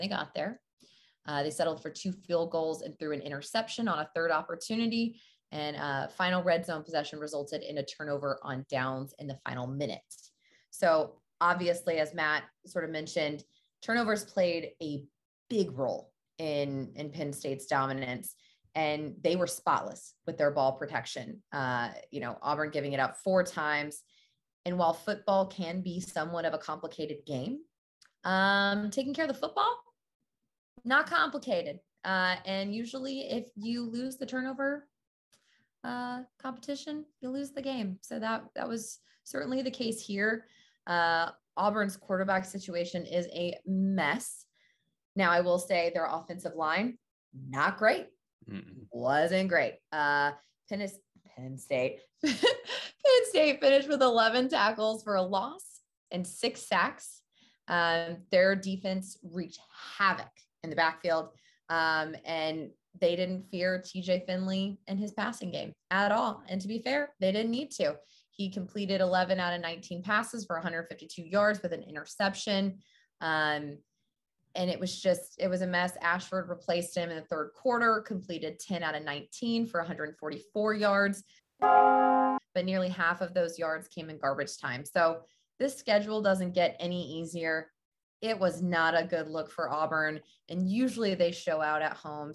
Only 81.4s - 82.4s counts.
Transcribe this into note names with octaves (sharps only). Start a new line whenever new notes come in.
G#3 C4 G#4 F5 F#5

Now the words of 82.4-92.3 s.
but nearly half of those yards came in garbage time. So this schedule doesn't get any easier. It was not a good look for Auburn, and usually they show out at home.